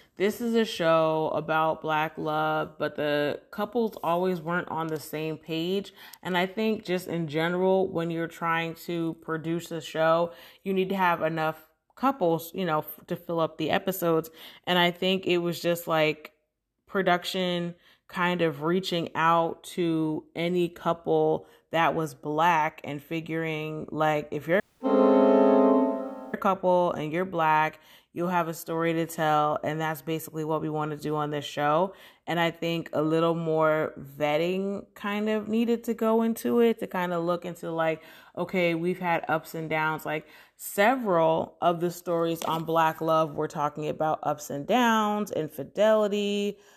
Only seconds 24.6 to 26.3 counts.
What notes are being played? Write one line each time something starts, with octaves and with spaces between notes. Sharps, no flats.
G#3 A3 C4 C#4 A4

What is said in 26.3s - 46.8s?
a couple and you're black you'll have a story to tell and that's basically what we want to do on this show. And i think a little more vetting kind of needed to go into it to kind of look into like okay we've had ups and downs. Like several of the stories on black love were talking about ups and downs infidelity